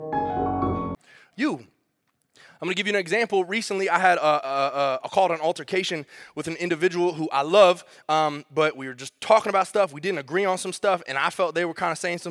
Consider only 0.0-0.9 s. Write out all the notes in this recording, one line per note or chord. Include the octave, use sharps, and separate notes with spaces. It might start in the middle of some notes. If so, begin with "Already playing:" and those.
Already playing: D#3
F#1 G#5
F#5
F#1
C#6
F1 C#6